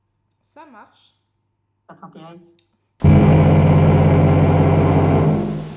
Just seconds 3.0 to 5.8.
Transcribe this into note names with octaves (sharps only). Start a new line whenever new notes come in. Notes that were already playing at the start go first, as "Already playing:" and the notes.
F#1 D#3 G#3